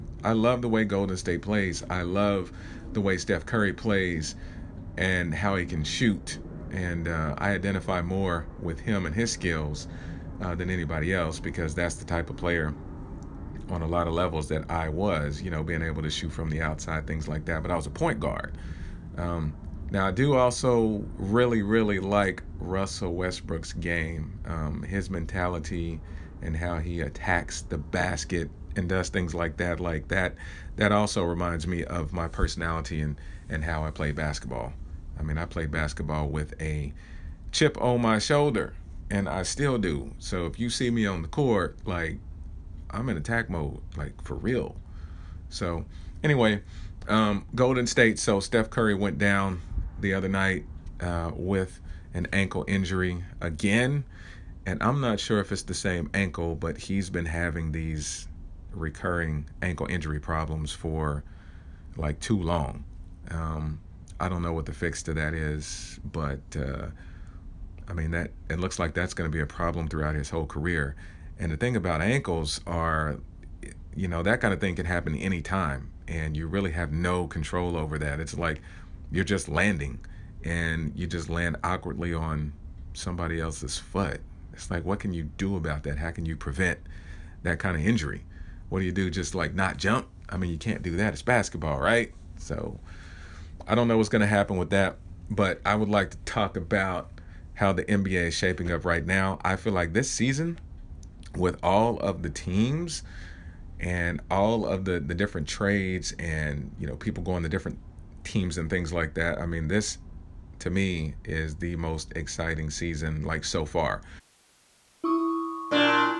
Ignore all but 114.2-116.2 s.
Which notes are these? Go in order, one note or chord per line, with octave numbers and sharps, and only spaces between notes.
E4 C#6 D#6
A#2 D4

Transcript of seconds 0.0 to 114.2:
I love the way Golden State plays. I love the way Steph Curry plays and how he can shoot. And uh, I identify more with him and his skills uh, than anybody else because that's the type of player on a lot of levels that I was, you know, being able to shoot from the outside, things like that. But I was a point guard. Um, now, I do also really, really like Russell Westbrook's game, um, his mentality, and how he attacks the basket and does things like that. Like that, that also reminds me of my personality and and how I play basketball. I mean, I play basketball with a chip on my shoulder, and I still do. So if you see me on the court, like I'm in attack mode, like for real. So anyway, um, Golden State. So Steph Curry went down the other night uh, with an ankle injury again. And I'm not sure if it's the same ankle, but he's been having these recurring ankle injury problems for like too long. Um, I don't know what the fix to that is, but uh, I mean that it looks like that's going to be a problem throughout his whole career. And the thing about ankles are, you know, that kind of thing can happen anytime, and you really have no control over that. It's like you're just landing and you just land awkwardly on somebody else's foot. It's like, what can you do about that? How can you prevent that kind of injury? What do you do? Just like not jump? I mean, you can't do that. It's basketball, right? So I don't know what's going to happen with that, but I would like to talk about how the NBA is shaping up right now. I feel like this season, with all of the teams and all of the, the different trades and, you know, people going to different teams and things like that. I mean, this to me is the most exciting season like so far